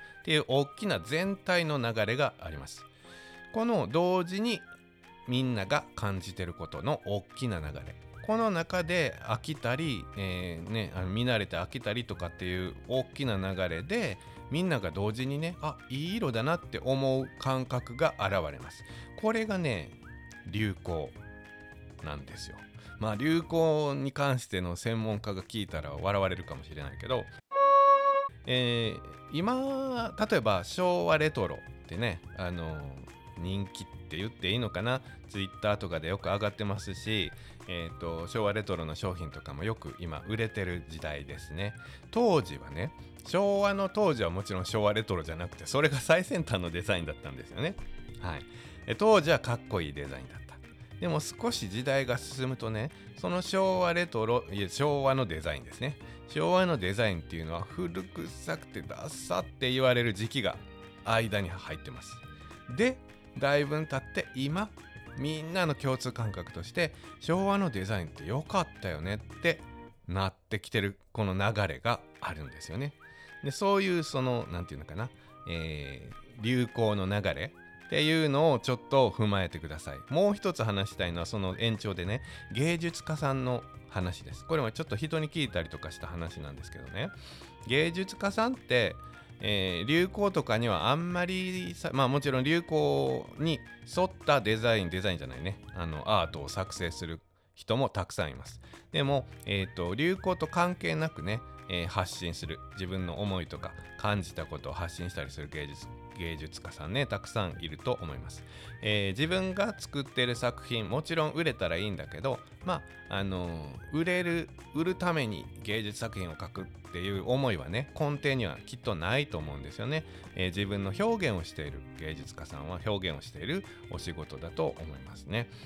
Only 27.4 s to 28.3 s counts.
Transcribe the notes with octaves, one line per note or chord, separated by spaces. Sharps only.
C#5